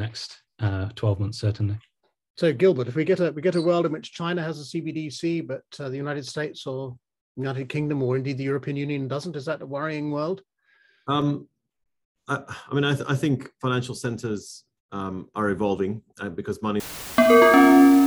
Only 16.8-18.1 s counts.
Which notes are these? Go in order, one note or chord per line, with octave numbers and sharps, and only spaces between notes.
B3
A#4
F4
C#4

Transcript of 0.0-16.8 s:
next uh, 12 months, certainly. So Gilbert, if we get a we get a world in which China has a CBDC, but uh, the United States or United Kingdom or indeed the European Union doesn't, is that a worrying world? Um, I, I mean, I, th- I, think financial centers um, are evolving uh, because money